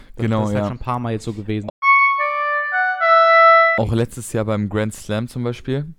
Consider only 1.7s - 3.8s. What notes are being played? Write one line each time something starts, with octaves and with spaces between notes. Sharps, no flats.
C#6
D5
F#5
E5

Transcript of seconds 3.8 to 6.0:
Auch letztes Jahr beim Grand Slam zum Beispiel.